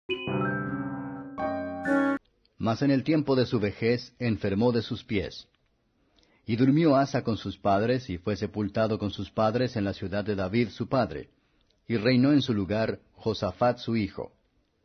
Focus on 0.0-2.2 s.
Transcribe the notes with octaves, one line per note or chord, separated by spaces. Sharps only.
C4 F#4 D#7 F#7
D2 G2 C3
E6 G6
C4 C#4
F#2 F#3 A3 D#5 G5 C#6
F#3 C#4 D#4 A#4 F#6 A6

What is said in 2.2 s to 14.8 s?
Mas en el tiempo de su vejez enfermó de sus pies. Y durmió Asa con sus padres, y fue sepultado con sus padres en la ciudad de David su padre, y reinó en su lugar Josafat su hijo.